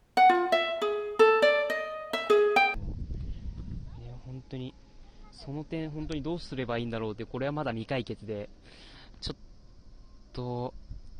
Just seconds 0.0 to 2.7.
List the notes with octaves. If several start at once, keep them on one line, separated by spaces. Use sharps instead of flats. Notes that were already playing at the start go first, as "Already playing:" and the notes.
F#5
F4
E5
G#4
A4
D5
D#5
E5
G#4
G5